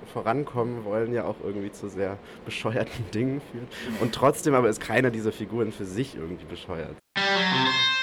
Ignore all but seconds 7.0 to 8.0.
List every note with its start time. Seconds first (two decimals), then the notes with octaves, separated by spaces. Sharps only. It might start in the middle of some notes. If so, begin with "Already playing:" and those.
7.17 G3
7.35 F#3
7.52 C3
7.67 C5